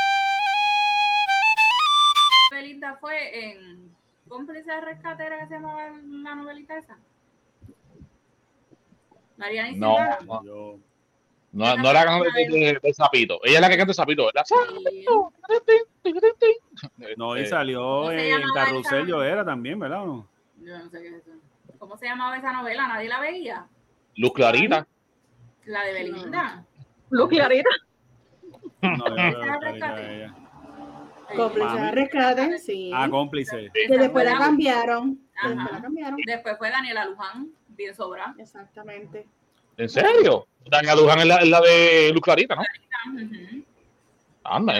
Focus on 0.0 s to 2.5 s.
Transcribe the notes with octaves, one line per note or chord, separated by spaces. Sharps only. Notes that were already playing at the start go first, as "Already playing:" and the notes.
Already playing: G5
G#5
G5
G#5
G5
A5
A5
B5
D#6
D6
D6
C6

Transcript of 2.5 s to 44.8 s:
Belinda fue en cómplice de rescatera que se llamaba la novelita esa. Mariana y no, no, no, no la canción de, de, Zapito. Ella es la que canta Zapito, ¿verdad? No, y salió en Carrusel, yo era también, ¿verdad? no? Yo no sé qué es eso. ¿Cómo se llamaba esa novela? ¿Nadie la veía? Luz Clarita. La de Belinda. Luz Clarita. No, Cómplice de rescate, sí. Ah, cómplice. Que después la cambiaron. Después la cambiaron. Después fue Daniela Luján, bien sobra. Exactamente. ¿En serio? Daniela Luján es la, es la de Luz Clarita, ¿no? Anda,